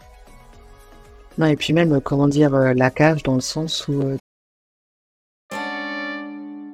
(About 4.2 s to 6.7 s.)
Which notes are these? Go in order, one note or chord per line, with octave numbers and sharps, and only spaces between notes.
G#3 C#4 D4 D5 F#5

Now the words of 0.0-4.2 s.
Non, et puis même, euh, comment dire, euh, la cage, dans le sens où euh,